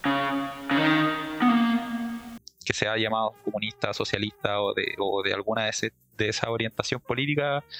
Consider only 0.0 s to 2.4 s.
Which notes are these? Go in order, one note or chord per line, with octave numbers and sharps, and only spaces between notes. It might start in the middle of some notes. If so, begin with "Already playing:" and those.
C#3
C#3
D#3
B3
A#3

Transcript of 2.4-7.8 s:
que se ha llamado comunista, socialista o de, o de alguna de, de esa orientación política